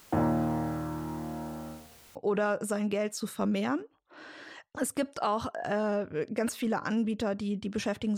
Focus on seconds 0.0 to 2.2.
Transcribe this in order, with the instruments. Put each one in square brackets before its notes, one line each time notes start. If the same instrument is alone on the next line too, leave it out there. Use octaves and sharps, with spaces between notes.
[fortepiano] D#2 A#2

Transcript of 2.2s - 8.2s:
oder sein Geld zu vermehren. Es gibt auch äh, ganz viele Anbieter, die, die beschäftigen